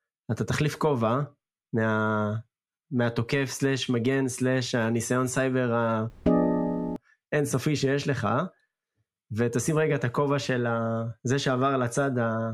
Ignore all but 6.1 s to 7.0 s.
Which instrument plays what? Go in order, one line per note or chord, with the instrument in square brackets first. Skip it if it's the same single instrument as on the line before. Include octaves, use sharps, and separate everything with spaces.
[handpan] F3 B3 D4 G#4 D5 D#5